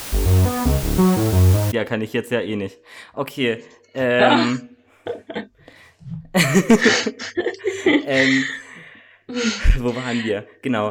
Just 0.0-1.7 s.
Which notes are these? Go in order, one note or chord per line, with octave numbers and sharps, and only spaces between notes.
G1
F#2
B3
C#2
D1
F#3
A2
F#2
G#2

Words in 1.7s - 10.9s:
Ja. Ja, kann ich jetzt ja eh nicht. Okay, ähm. ähm wo waren wir? Genau.